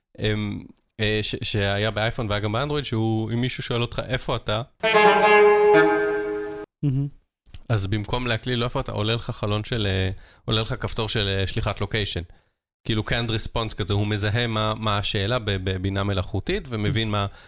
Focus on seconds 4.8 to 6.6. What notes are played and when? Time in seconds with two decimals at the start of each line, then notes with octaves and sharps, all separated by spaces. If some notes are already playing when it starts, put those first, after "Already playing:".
4.83 A3
4.94 G#3
5.05 G3
5.22 G#3
5.74 D#3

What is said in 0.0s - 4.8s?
הם, אה, ש- שהיה באייפון והיה גם באנדרואיד, שהוא, אם מישהו שואל אותך איפה אתה,